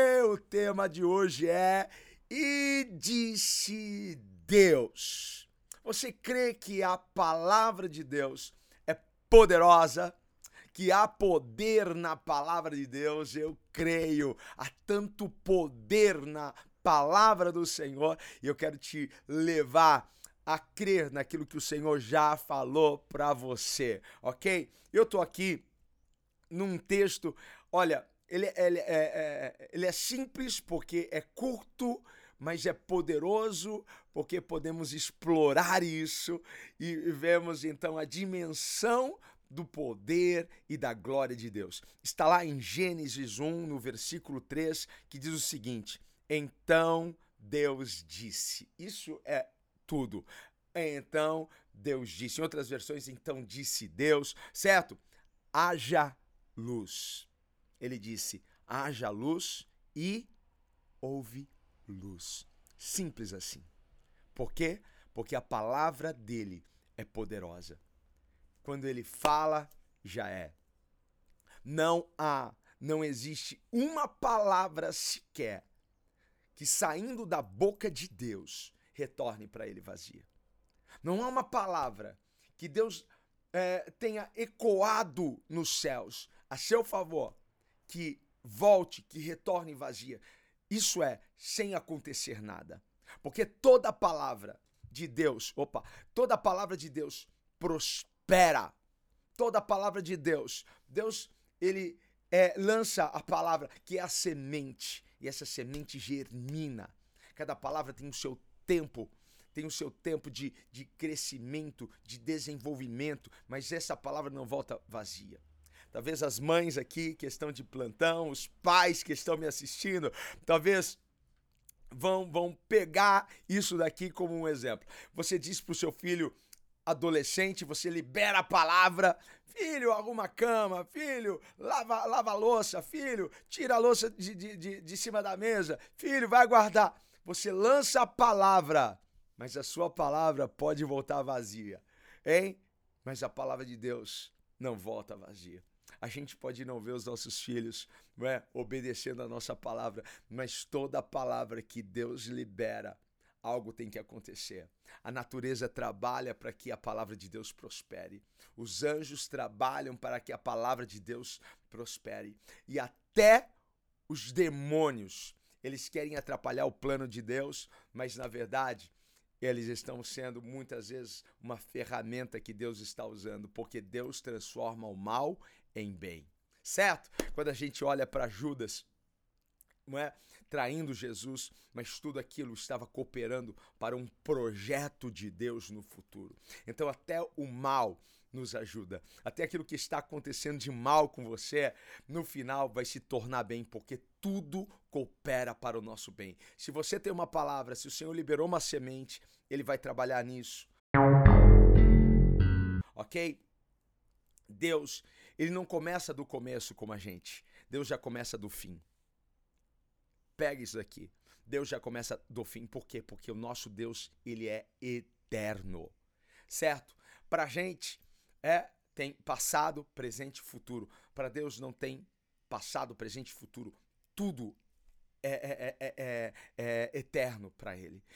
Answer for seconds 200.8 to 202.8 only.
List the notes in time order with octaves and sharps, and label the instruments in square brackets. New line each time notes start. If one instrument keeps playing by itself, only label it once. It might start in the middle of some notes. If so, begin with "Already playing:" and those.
[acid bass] C#3
[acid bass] F1 [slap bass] G2 C3 G#3
[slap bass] F#1 A3
F#2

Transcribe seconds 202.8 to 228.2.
ok? Deus, ele não começa do começo como a gente. Deus já começa do fim. Pega isso aqui. Deus já começa do fim. Por quê? Porque o nosso Deus, ele é eterno. Certo? Pra gente é tem passado, presente e futuro. Para Deus não tem passado, presente e futuro. Tudo é, é, é, é, é eterno para ele.